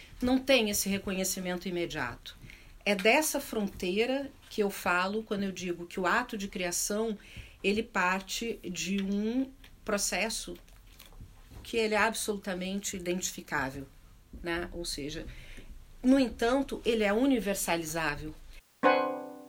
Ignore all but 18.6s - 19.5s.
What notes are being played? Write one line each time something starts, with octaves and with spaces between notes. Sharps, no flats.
C4 D4 B4 C5 F#5 G#5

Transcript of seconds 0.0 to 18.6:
não tenham esse reconhecimento imediato. É dessa fronteira que eu falo quando eu digo que o ato de criação ele parte de um processo que ele é absolutamente identificável, né? Ou seja, no entanto, ele é universalizável.